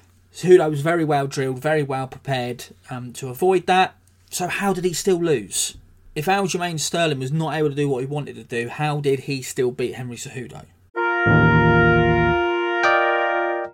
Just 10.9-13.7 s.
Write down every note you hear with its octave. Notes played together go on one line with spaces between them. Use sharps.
F4 A#4
A1 D#2
D5 D#5 G5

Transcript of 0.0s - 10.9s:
Cejudo was very well drilled, very well prepared um, to avoid that. So, how did he still lose? If Aljamain Sterling was not able to do what he wanted to do, how did he still beat Henry Cejudo?